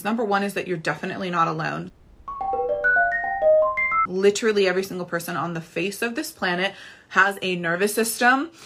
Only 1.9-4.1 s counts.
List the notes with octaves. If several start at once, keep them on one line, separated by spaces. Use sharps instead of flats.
C#6
G5
B4
D5
F#6
F5
A#6
G5
D#5
C6
C7
E6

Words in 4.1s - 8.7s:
Literally every single person on the face of this planet has a nervous system